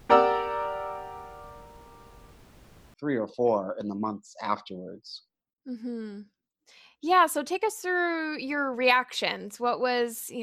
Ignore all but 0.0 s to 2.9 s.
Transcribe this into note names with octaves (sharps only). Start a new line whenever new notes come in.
G4 A#4 D5 F#5 A#5 E6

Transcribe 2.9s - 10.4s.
three or four in the months afterwards. Hmm. Yeah, so take us through your reactions. What was, you